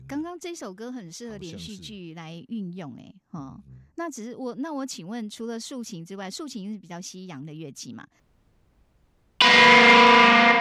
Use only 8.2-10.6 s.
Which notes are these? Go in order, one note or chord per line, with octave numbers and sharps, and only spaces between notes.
A#3 B4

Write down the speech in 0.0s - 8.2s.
刚刚这首歌很适合连续剧来运用，哎，哈。那只是我，那我请问，除了竖琴之外，竖琴是比较西洋的乐器嘛？